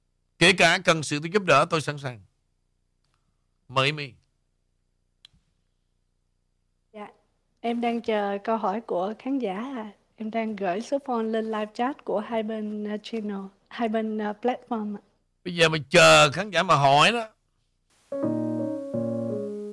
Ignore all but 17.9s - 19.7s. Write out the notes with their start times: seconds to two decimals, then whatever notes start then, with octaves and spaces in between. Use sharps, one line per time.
18.12 C#4
18.23 A#2 D#4
18.59 C#4
18.94 A#2 C#4
19.30 G#3